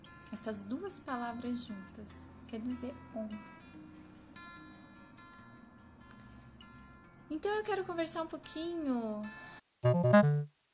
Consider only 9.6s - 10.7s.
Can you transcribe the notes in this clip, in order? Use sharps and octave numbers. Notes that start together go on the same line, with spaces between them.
B2
F3
B2
G#3
D3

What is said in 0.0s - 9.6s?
Essas duas palavras juntas quer dizer honra. Então eu quero conversar um pouquinho